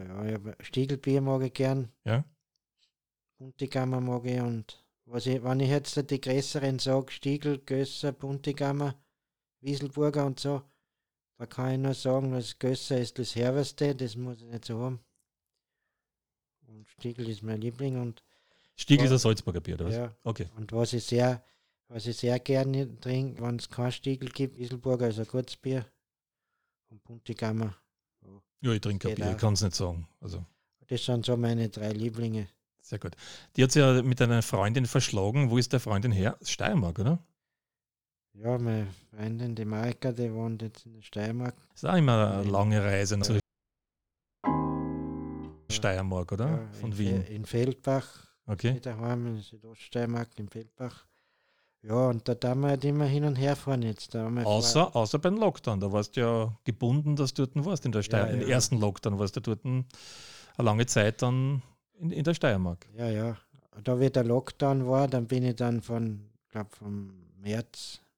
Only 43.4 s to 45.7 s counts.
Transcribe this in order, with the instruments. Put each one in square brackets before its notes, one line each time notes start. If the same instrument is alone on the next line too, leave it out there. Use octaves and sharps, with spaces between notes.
[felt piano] D#2 C4 G#5 B5 C6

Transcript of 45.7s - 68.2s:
Steiermark, oder? Ja, Von in, Wien. In Feldbach, Okay. daheim in Südoststeiermark, in Feldbach. Ja, und da darf man halt immer hin und her fahren jetzt. Außer, außer beim Lockdown. Da warst du ja gebunden, dass du dort warst. In der Steier Ja, Im ja. ersten Lockdown warst du dort eine lange Zeit dann in, in der Steiermark. Ja, ja. Da wie der Lockdown war, dann bin ich dann von, glaube vom März